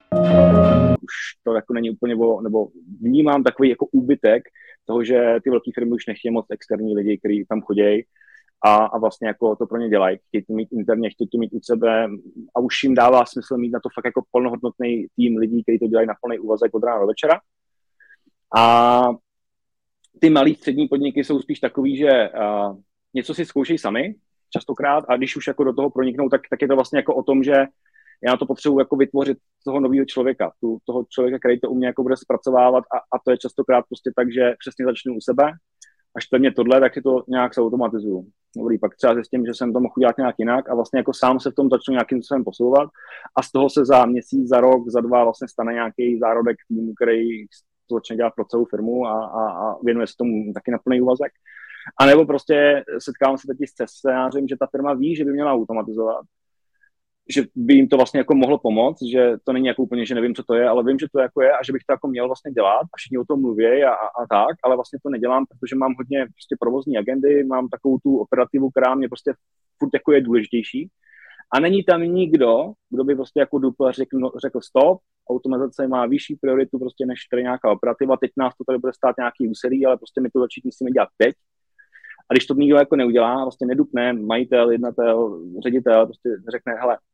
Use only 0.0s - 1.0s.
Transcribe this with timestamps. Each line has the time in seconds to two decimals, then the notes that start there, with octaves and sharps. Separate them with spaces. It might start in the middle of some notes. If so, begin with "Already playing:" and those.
0.12 F3 D#5
0.30 F2 D#5
0.38 C#5
0.51 G#3 D#5
0.70 B2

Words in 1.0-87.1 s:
Už to jako není úplně, bo, nebo vnímám takový jako úbytek toho, že ty velké firmy už nechtějí moc externí lidi, kteří tam chodí a, a vlastně jako to pro ně dělají. Chtějí to mít interně, chtějí to mít u sebe a už jim dává smysl mít na to fakt jako plnohodnotný tým lidí, kteří to dělají na plný úvazek od rána do večera. A ty malé střední podniky jsou spíš takový, že uh, něco si zkoušejí sami, častokrát, a když už jako do toho proniknou, tak, tak je to vlastně jako o tom, že já to potřebuji jako vytvořit toho nového člověka, tu, toho člověka, který to u mě jako bude zpracovávat a, a to je častokrát prostě tak, že přesně začnu u sebe, až to mě tohle, tak si to nějak se automatizuju. Dobrý, pak třeba zjistím, že jsem to mohl udělat nějak jinak a vlastně jako sám se v tom začnu nějakým způsobem posouvat a z toho se za měsíc, za rok, za dva vlastně stane nějaký zárodek týmu, který začne dělat pro celou firmu a, a, a věnuje se tomu taky na plný úvazek. A nebo prostě setkávám se teď s scénářem, že ta firma ví, že by měla automatizovat, že by jim to vlastně jako mohlo pomoct, že to není jako úplně, že nevím, co to je, ale vím, že to jako je a že bych to jako měl vlastně dělat a všichni o tom mluví a, a, a tak, ale vlastně to nedělám, protože mám hodně prostě provozní agendy, mám takovou tu operativu, která mě prostě furt jako je důležitější. A není tam nikdo, kdo by prostě jako dupl řekl, no, řekl stop, automatizace má vyšší prioritu prostě než tady nějaká operativa, teď nás to tady bude stát nějaký úsilí, ale prostě my to začít musíme dělat teď. A když to nikdo jako neudělá, vlastně nedupne majitel, jednatel, ředitel, prostě řekne, hele,